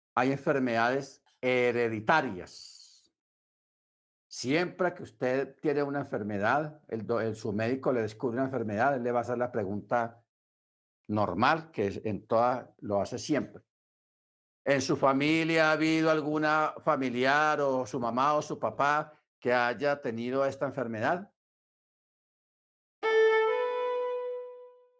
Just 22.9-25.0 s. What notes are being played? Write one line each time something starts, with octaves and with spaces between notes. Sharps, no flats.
A4
B4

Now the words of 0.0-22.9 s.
hay enfermedades hereditarias. Siempre que usted tiene una enfermedad, el, su médico le descubre una enfermedad, él le va a hacer la pregunta normal, que en toda lo hace siempre. ¿En su familia ha habido alguna familiar o su mamá o su papá que haya tenido esta enfermedad?